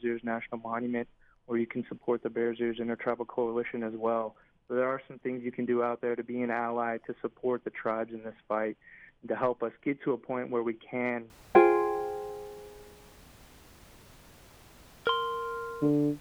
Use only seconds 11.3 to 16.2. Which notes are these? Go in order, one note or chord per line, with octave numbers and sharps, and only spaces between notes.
F4 G#4 C5 G5
A#4 C6
D3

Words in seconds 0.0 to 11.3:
Ears National Monument, or you can support the Bears Ears Intertribal Coalition as well. So there are some things you can do out there to be an ally to support the tribes in this fight to help us get to a point where we can